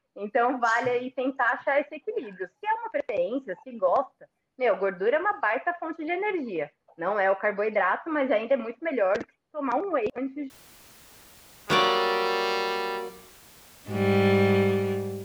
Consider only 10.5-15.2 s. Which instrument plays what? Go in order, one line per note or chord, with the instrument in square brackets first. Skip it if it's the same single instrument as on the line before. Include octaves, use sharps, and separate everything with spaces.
[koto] F#3 A#3 D5 [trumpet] G3
[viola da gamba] G#2 G3